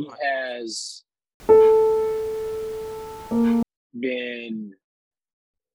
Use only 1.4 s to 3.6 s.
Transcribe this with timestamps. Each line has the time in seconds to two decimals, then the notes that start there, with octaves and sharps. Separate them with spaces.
1.49 A4
3.31 A#3